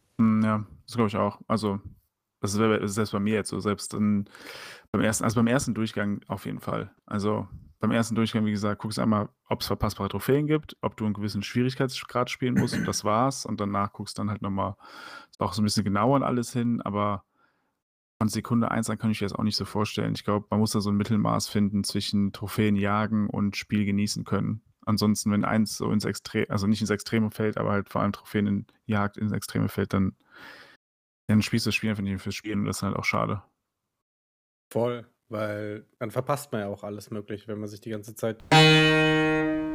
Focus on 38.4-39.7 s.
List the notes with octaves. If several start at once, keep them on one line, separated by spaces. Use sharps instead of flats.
D#3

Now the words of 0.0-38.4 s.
Hm, Ja, das glaube ich auch. Also, das ist, selbst bei mir jetzt so, selbst dann beim ersten, also beim ersten Durchgang auf jeden Fall. Also beim ersten Durchgang, wie gesagt, guckst du einmal, ob es verpassbare Trophäen gibt, ob du einen gewissen Schwierigkeitsgrad spielen musst und das war's. Und danach guckst du dann halt nochmal auch so ein bisschen genauer an alles hin, aber von Sekunde eins an kann ich mir das auch nicht so vorstellen. Ich glaube, man muss da so ein Mittelmaß finden zwischen Trophäen jagen und Spiel genießen können. Ansonsten, wenn eins so ins Extrem, also nicht ins Extreme fällt, aber halt vor allem Trophäen in Jagd ins Extreme fällt, dann, dann spielst du das Spiel einfach nicht fürs Spielen und das ist halt auch schade. Voll, weil dann verpasst man ja auch alles mögliche, wenn man sich die ganze Zeit